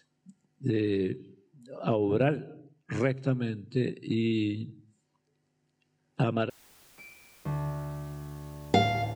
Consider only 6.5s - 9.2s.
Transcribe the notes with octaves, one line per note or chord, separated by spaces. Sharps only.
D7 D#7
D2
A1 F5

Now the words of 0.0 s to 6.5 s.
de, a obrar rectamente y amar